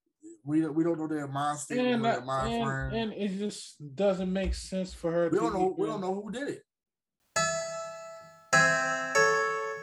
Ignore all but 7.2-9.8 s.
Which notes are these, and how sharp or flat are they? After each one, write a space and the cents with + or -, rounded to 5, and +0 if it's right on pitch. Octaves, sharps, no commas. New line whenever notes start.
E5 +0 A5 -45
C4 +0 E5 +0 G#5 +0
A4 +0 C#5 +0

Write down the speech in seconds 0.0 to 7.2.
We, we don't know their mind state, and, their mind and, frame. and it just doesn't make sense for her. We don't know. We don't know who did it.